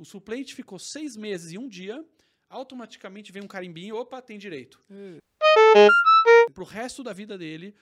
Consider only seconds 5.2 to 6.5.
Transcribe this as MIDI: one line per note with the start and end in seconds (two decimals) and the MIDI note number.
5.43 5.54 75
5.56 5.74 69
5.74 5.84 56
5.89 6.00 89
6.06 6.19 88
6.27 6.40 70